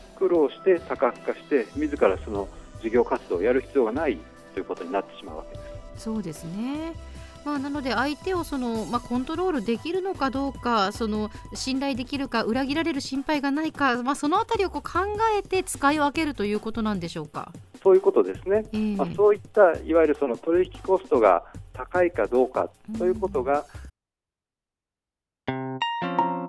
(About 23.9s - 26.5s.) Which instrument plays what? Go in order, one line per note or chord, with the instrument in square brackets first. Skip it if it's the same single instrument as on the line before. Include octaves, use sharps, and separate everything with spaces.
[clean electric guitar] C3
A#5
F3 C4 C#4
[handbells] A#5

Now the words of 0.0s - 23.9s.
苦労して多角化して自らその事業活動をやる必要がないということになってしまうわけです。そうですね。まあ、なので相手をその、まあ、コントロールできるのかどうかその信頼できるか裏切られる心配がないか、まあ、そのあたりをこう考えて使い分けるということなんでしょうか？そういうことですね。ええまあ、そういったいわゆるその取引コストが高いかどうかということが